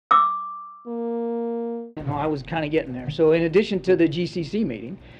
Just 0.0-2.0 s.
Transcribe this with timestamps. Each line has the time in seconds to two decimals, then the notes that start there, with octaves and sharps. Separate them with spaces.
0.11 D6 E6
0.87 A#3